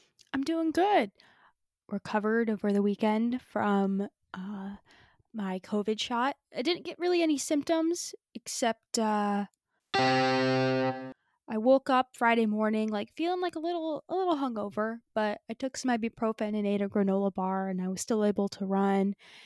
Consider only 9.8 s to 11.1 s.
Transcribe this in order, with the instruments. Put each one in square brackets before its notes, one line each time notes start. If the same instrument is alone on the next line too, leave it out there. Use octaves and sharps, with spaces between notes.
[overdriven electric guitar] C4 G4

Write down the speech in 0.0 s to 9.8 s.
I'm doing good recovered over the weekend from uh, my COVID shot. I didn't get really any symptoms except uh,